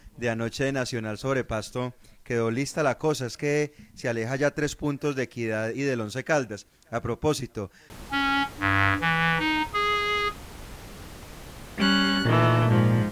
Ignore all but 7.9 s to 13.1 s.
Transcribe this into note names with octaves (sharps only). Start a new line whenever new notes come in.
C#4
G2
E3
D#4
G#4
G3 C#4 F#6
A#2 D#3 E3 A3
G#2 F3